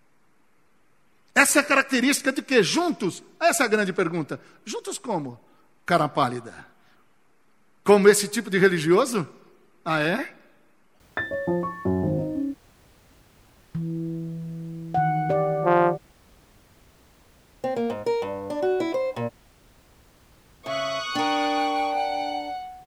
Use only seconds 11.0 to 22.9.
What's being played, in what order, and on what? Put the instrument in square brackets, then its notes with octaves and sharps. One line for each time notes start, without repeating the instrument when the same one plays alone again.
[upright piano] A6
C#5
F3
C#6
F#2
G#1
D#4
C#4
[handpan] E3
D#3 F#5
G4 D5
[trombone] F3
[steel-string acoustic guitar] C4
A#3
G#2
A#4
G2
D4
F#4
E4
C5
A#2
[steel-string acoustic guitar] C#3 [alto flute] E5 [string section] C#6 D#6 F#6
[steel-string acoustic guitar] D4 A#4 [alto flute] G5
[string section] F#5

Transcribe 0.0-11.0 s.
Essa é a característica de que juntos, essa é a grande pergunta. Juntos como? Cara pálida. Como esse tipo de religioso? Ah, é?